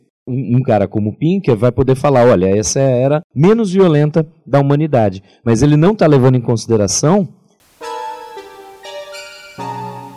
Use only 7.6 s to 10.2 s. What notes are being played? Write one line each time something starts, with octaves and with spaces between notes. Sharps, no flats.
D#4 A#4 B4 A5 E6 G#6
G4
D5 G#5 A#5 A#6
F6 F#6 D7 D#7
B2 F#3 C#4 G#4 A5 A#5